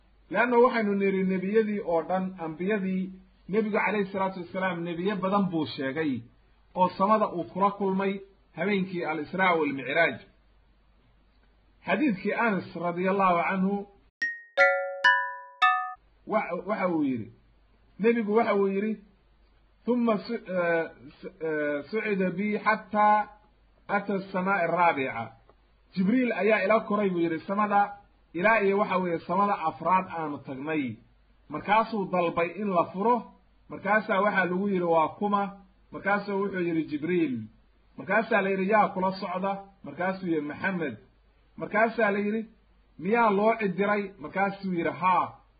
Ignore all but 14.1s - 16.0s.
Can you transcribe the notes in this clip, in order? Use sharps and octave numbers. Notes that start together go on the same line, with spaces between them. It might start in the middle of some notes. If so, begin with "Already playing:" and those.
A#6
C#5 F#5 F6 A6 B6 C#7
B5 F#6 G#6 A6
F#5 D6 D#6 A6 E7